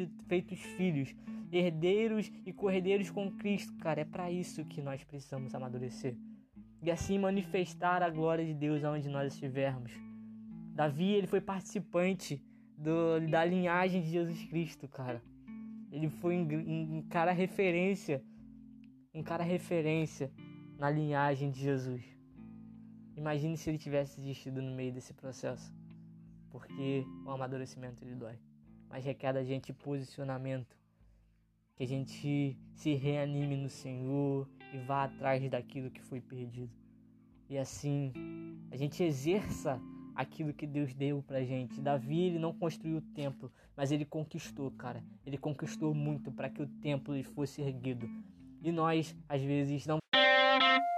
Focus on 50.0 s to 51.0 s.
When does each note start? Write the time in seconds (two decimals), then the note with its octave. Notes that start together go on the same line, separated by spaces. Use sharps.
50.14 C4 D5
50.61 C4 F5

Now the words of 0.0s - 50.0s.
feitos filhos, herdeiros e cordeiros com Cristo. Cara, é para isso que nós precisamos amadurecer e assim manifestar a glória de Deus aonde nós estivermos. Davi, ele foi participante do, da linhagem de Jesus Cristo, cara. Ele foi um, um cara referência, um cara referência na linhagem de Jesus. Imagine se ele tivesse desistido no meio desse processo, porque o amadurecimento ele dói, mas requer da gente posicionamento, que a gente se reanime no Senhor e vá atrás daquilo que foi perdido. E assim, a gente exerça aquilo que Deus deu pra gente. Davi, ele não construiu o templo, mas ele conquistou, cara. Ele conquistou muito para que o templo lhe fosse erguido. E nós, às vezes, não